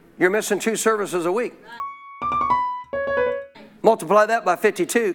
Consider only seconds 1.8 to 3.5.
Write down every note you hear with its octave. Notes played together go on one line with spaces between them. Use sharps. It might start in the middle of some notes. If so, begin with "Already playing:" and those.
Already playing: C#6
D6
D6
C#6
B5
C#5
C#5
B4
C#5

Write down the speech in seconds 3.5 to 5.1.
Multiply that by 52.